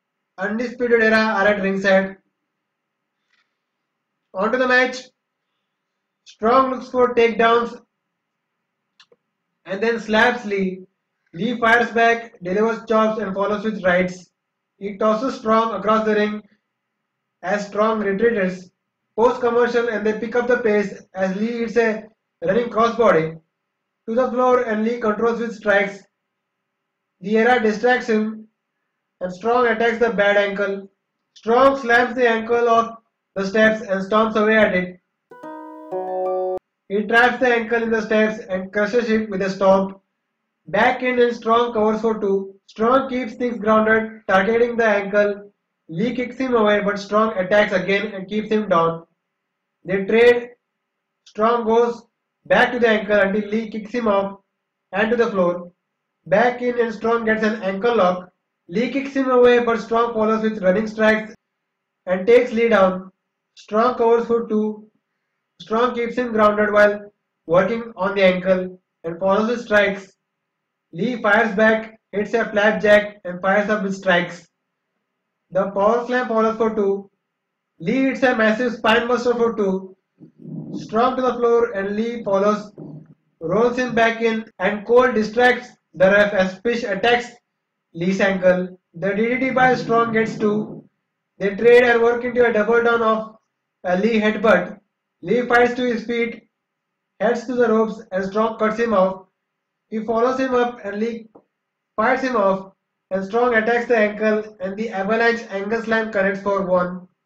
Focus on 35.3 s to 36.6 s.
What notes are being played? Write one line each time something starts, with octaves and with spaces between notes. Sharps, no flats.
B4
D#4
F#3
A5
D6